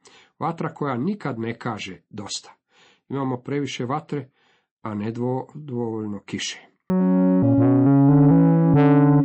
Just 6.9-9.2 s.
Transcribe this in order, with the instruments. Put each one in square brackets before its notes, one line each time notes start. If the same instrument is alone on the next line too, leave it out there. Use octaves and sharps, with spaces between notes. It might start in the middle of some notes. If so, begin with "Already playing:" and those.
Already playing: [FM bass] F#3
[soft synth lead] C#4
[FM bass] A#2 [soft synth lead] C#4
[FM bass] A#2
B2
C#3
D3
E3
D3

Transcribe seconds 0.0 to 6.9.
Vatra koja nikad ne kaže dosta. Imamo previše vatre, a ne dovoljno kiše.